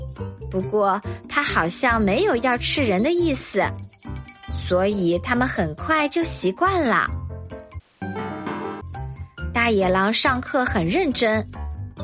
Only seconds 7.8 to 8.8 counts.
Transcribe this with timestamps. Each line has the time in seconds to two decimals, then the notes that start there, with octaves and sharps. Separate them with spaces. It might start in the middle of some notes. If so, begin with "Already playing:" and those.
8.02 G2 F#3 G5
8.16 C#2 A4
8.31 D#4
8.47 F2 G#2 D3
8.64 G4